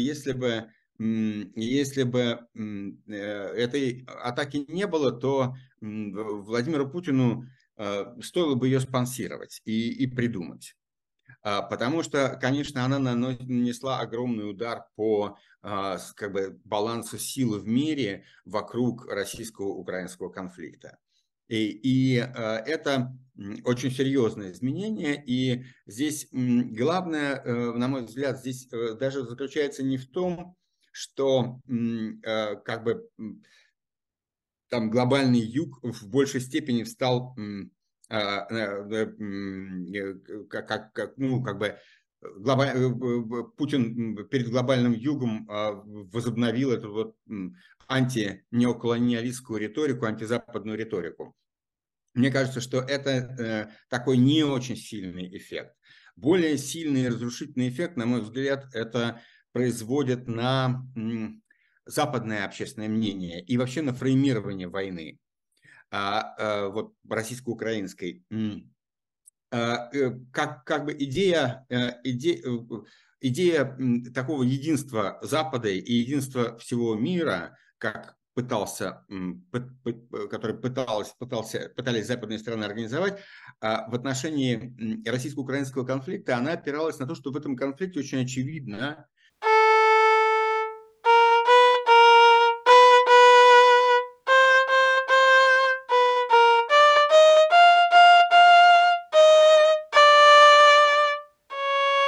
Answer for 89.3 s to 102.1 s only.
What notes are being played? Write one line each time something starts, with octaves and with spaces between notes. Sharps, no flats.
A4
A#4
B4
A#4
B4
B4
C5
C5
C5
B4
A#4
D5
D#5
F5
F5
F5
D#5
D5
C#5